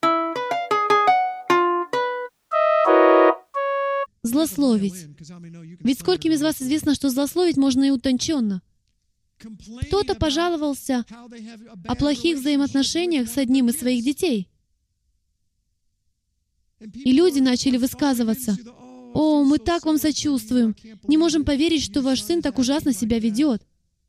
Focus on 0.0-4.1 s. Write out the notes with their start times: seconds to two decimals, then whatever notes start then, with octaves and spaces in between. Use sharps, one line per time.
0.03 E4
0.36 B4
0.51 F5
0.71 G#4
0.90 G#4
1.07 F#5
1.50 F4
1.93 B4
2.52 D#5 E5
2.86 E4 F#4 A#4 B4 C#5 D#5
3.55 C#5